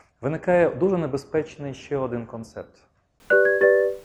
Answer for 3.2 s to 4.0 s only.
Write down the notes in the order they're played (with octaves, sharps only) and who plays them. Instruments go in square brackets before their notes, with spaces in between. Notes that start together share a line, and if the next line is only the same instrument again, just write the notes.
[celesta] G4 B4 D5 F#6
G#6
G4 B4 D5 A6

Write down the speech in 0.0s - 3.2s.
виникає дуже небезпечний ще один концепт,